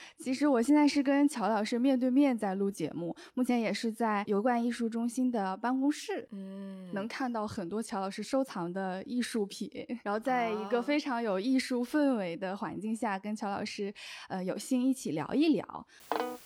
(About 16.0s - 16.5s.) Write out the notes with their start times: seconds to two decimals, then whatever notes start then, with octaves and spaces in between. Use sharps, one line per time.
16.11 D#3
16.16 A3
16.20 B3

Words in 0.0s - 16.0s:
其实我现在是跟乔老师面对面在录节目，目前也是在油罐艺术中心的办公室，嗯，能看到很多乔老师收藏的艺术品，然后在一个非常有艺术氛围的环境下，跟乔老师，呃，有幸一起聊一聊。